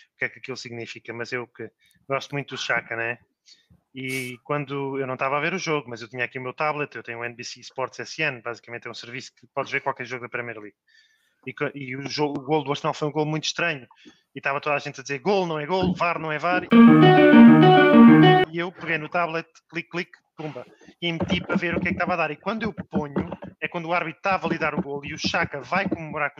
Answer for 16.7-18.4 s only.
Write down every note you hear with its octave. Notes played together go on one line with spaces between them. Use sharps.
A#3
D#3
F#4
D4
A#3
D#3
F#4
D4
A#3
D#3
F#4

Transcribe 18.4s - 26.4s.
E eu peguei no tablet, clique, clique, pumba. E meti para ver o que é que estava a dar. E quando eu ponho, é quando o árbitro está a validar o gol e o Chaka vai comemorar com